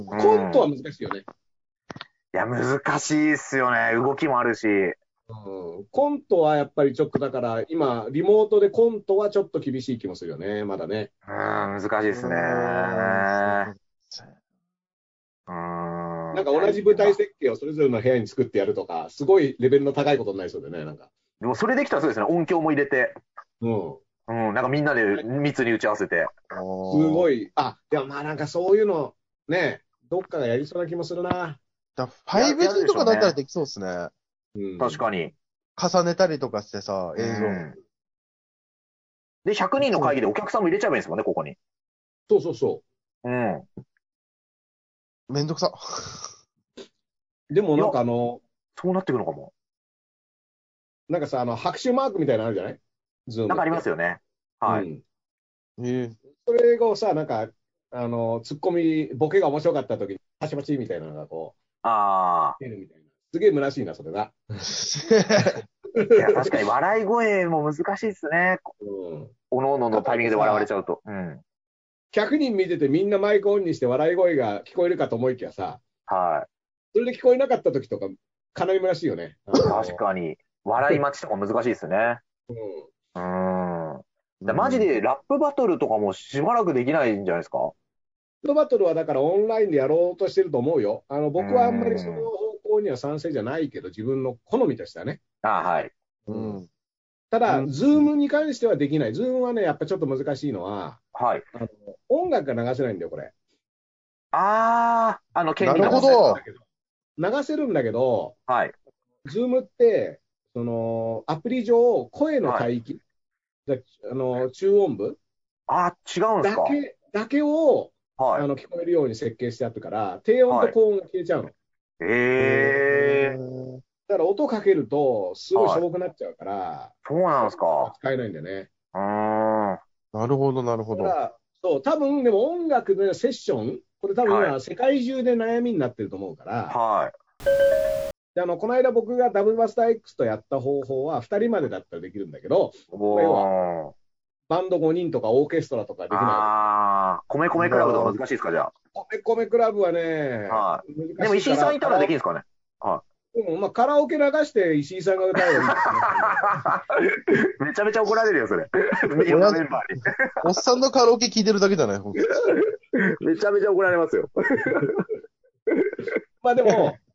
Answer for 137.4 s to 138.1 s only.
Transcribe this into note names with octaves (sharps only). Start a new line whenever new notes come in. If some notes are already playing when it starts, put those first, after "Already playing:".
C#5
C#5
D#5
D#5